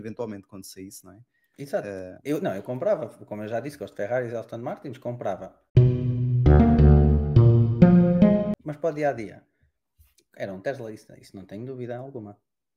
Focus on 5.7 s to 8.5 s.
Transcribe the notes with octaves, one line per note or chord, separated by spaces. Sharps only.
B2
D2
A#3
D2
A#2
F3
G#3